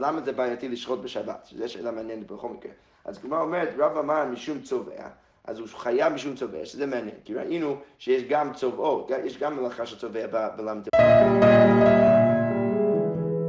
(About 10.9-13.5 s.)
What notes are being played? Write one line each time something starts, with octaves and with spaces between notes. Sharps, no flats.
E5
A#2 D#5
G3
A#2 D#5
G3
D#5
A#2 E5
A#2
A#2
G3
G#3
E3
E3